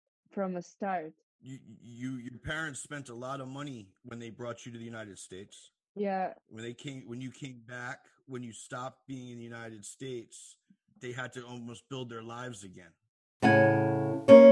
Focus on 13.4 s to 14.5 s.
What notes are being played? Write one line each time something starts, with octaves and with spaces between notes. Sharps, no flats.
A2 C#3 F#5 G#5
A#3 C#4 C#5